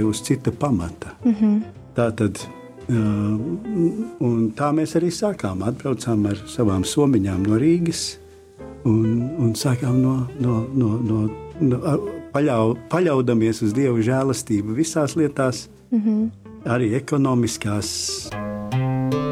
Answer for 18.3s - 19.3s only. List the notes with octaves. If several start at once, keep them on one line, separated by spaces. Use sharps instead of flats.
G#2
C3
D3